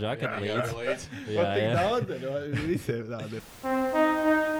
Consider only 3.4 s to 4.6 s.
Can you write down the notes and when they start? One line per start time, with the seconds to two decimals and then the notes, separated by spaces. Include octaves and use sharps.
3.64 C4
3.94 D#4
4.24 D#4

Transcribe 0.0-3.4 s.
žakete līdzi. līdzi. Jā, tik jā, daudz visiem tādi